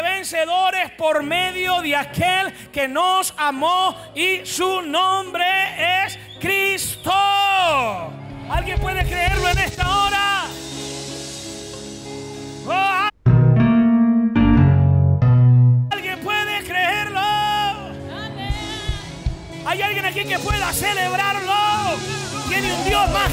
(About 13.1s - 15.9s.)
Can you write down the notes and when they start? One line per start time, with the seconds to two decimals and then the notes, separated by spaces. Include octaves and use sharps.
13.26 B2 D3 D#3
13.56 A3 A#3
14.36 G1 A#3 D4
14.55 F#2 C#3
15.22 B2